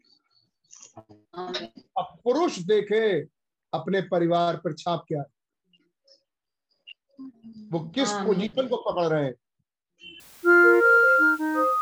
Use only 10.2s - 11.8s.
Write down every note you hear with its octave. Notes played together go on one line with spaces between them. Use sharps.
F4 F6
A#4
C5 F6
C5
D#4
D#4
C5 D#6